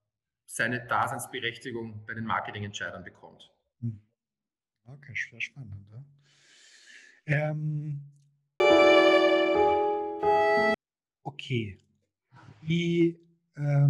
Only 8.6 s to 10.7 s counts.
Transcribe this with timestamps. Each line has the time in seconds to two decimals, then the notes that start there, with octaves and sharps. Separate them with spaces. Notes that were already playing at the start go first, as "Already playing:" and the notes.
Already playing: F#4 G#4 A4 D5
8.70 E4
9.55 G#4
10.23 G#4 E5
10.57 A3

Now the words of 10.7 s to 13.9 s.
okay. Wie,